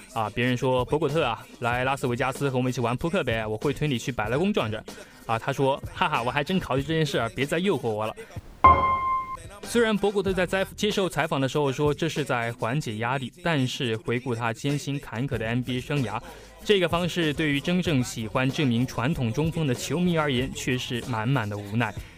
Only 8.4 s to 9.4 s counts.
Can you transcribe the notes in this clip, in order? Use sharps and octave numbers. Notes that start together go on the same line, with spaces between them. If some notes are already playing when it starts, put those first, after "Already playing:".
C6